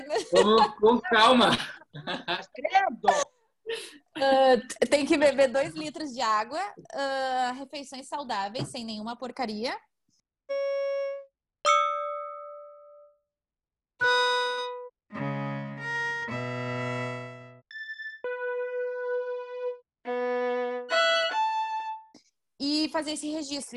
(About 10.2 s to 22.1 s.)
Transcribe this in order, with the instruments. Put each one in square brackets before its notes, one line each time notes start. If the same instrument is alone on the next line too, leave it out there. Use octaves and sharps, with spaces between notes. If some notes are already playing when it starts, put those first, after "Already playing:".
[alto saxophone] C#5
[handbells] D5 D#6 E6 C#7
[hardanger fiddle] B4 D#6 [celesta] F#6
[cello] C#3 G#3
A#4
B2 E5
[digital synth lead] A6
B4
[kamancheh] B3
E5 F#6
A5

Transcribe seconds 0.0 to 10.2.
vamos com calma. Uh, tem que beber 2 litros de água, uh, refeições saudáveis, sem nenhuma porcaria,